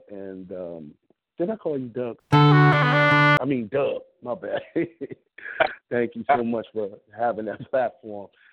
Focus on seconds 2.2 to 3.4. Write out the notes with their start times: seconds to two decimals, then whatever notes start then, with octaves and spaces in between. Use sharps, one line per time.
2.33 D3 A4
2.52 F#4
2.72 D3 D4
2.83 B3
2.93 D4
3.11 D3